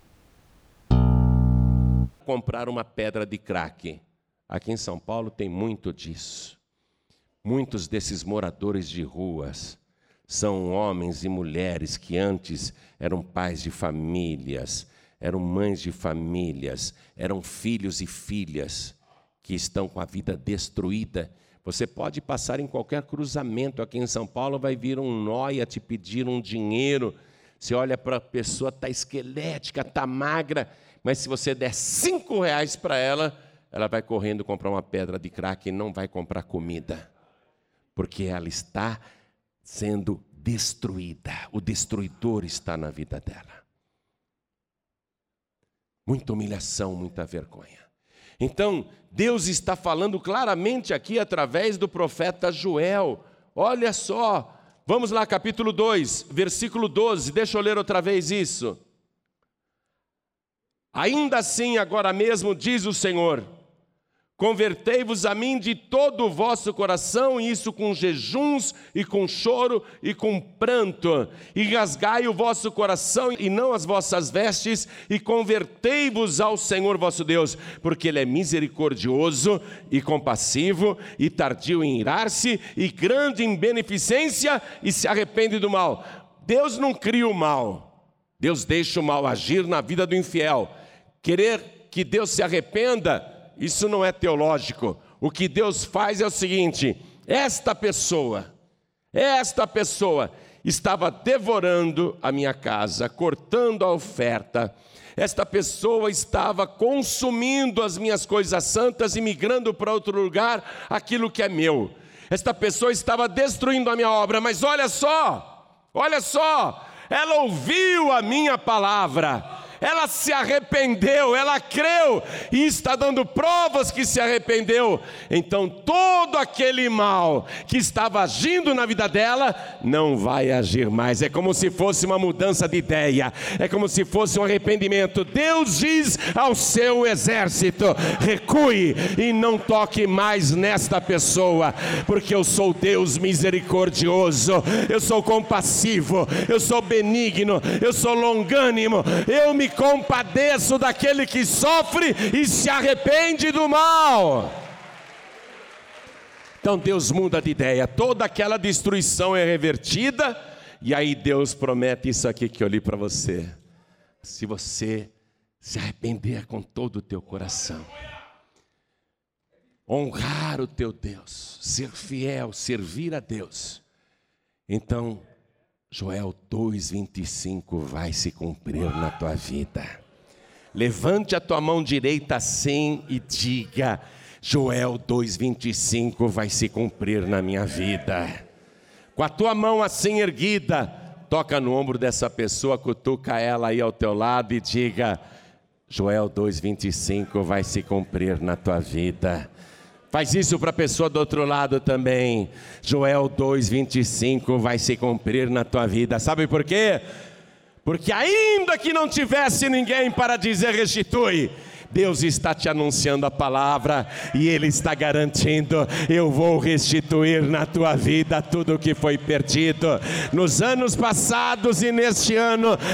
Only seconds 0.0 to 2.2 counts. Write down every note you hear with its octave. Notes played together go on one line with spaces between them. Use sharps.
B1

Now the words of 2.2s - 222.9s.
comprar uma pedra de crack. Aqui em São Paulo tem muito disso. Muitos desses moradores de ruas são homens e mulheres que antes eram pais de famílias, eram mães de famílias, eram filhos e filhas que estão com a vida destruída você pode passar em qualquer cruzamento aqui em São Paulo, vai vir um nóia te pedir um dinheiro. Você olha para a pessoa, está esquelética, está magra, mas se você der cinco reais para ela, ela vai correndo comprar uma pedra de crack e não vai comprar comida, porque ela está sendo destruída. O destruidor está na vida dela. Muita humilhação, muita vergonha. Então, Deus está falando claramente aqui através do profeta Joel. Olha só, vamos lá, capítulo 2, versículo 12, deixa eu ler outra vez isso. Ainda assim, agora mesmo, diz o Senhor: Convertei-vos a mim de todo o vosso coração, e isso com jejuns, e com choro, e com pranto, e rasgai o vosso coração, e não as vossas vestes, e convertei-vos ao Senhor vosso Deus, porque Ele é misericordioso e compassivo, e tardio em irar-se, e grande em beneficência, e se arrepende do mal. Deus não cria o mal, Deus deixa o mal agir na vida do infiel. Querer que Deus se arrependa, isso não é teológico. O que Deus faz é o seguinte: esta pessoa, esta pessoa estava devorando a minha casa, cortando a oferta. Esta pessoa estava consumindo as minhas coisas santas e migrando para outro lugar aquilo que é meu. Esta pessoa estava destruindo a minha obra, mas olha só, olha só, ela ouviu a minha palavra ela se arrependeu, ela creu e está dando provas que se arrependeu. Então, todo aquele mal que estava agindo na vida dela não vai agir mais. É como se fosse uma mudança de ideia, é como se fosse um arrependimento. Deus diz ao seu exército: recue e não toque mais nesta pessoa, porque eu sou Deus misericordioso, eu sou compassivo, eu sou benigno, eu sou longânimo, eu me compadeço daquele que sofre e se arrepende do mal. Então Deus muda de ideia, toda aquela destruição é revertida, e aí Deus promete isso aqui que eu li para você. Se você se arrepender com todo o teu coração, honrar o teu Deus, ser fiel, servir a Deus, então Joel 2,25 vai se cumprir na tua vida. Levante a tua mão direita assim e diga: Joel 2,25 vai se cumprir na minha vida. Com a tua mão assim erguida, toca no ombro dessa pessoa, cutuca ela aí ao teu lado e diga: Joel 2,25 vai se cumprir na tua vida. Faz isso para a pessoa do outro lado também. Joel 2,25 vai se cumprir na tua vida. Sabe por quê? Porque ainda que não tivesse ninguém para dizer restitui, Deus está te anunciando a palavra e Ele está garantindo: eu vou restituir na tua vida tudo o que foi perdido. Nos anos passados e neste ano,